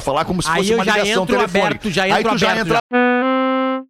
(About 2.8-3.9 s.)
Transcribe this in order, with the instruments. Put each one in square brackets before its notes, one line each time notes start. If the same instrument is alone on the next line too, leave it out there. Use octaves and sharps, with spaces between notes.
[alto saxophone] B3
C4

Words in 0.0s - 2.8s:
falar como se Aí fosse eu uma já ligação entro telefônica. aberto, já Aí tu já aberto entra já.